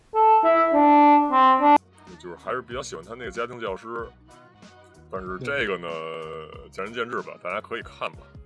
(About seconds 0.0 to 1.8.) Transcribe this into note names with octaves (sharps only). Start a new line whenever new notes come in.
A4
E4
D4
C4
D4